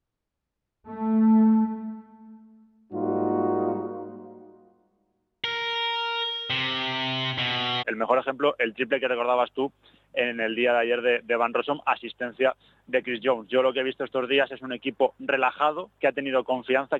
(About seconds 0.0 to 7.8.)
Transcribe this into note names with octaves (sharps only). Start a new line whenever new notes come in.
A3
G#2 G3 A#3 D#4 F4 F#4
A#4
C3
B2